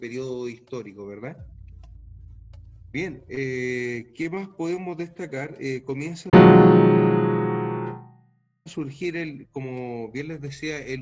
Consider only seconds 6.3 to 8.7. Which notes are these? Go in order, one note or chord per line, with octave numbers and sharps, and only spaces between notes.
B2 D#3 F3 F#3 G#3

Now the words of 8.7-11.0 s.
a surgir, el, como bien les decía, el